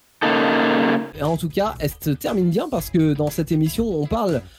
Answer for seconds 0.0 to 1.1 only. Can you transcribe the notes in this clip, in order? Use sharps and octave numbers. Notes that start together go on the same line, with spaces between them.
C#3 A#3 D#4 A4